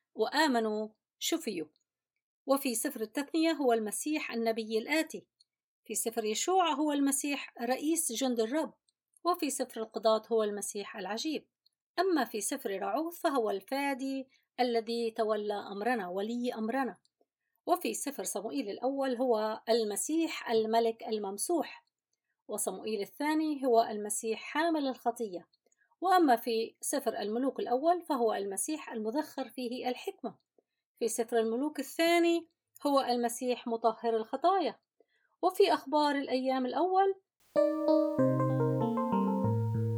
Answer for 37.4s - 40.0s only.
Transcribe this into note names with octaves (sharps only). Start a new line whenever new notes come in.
D#4 D5
D#4
C3 C5
C5
C4
A#4
A#3 A4
C5
G3 A#4
A4
A2 A#4
A2